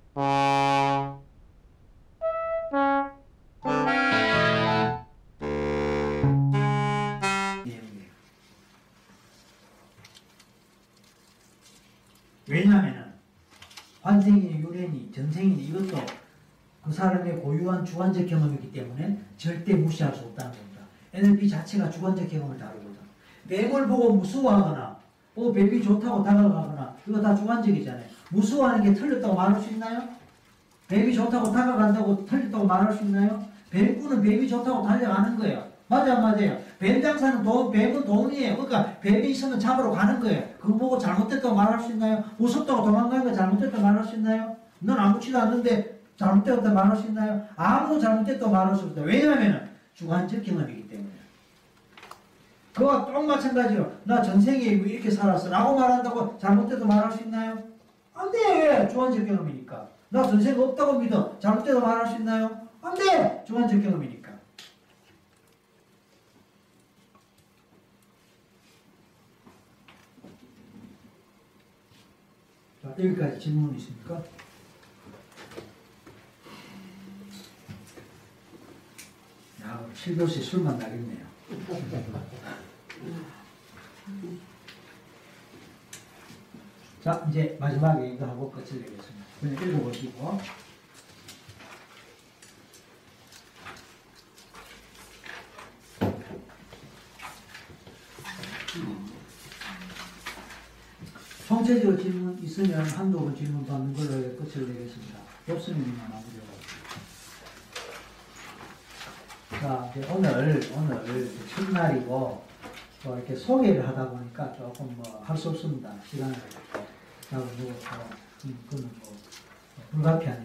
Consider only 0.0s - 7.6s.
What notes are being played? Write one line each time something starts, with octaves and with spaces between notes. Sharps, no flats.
C#3
E5
C#4
D3 G3 C4 D4 B4 A5
C#4 F5 G5
A3 E4
E2 B2 D#5 G#6
A4 F#5
D2
C#3
G#3
G3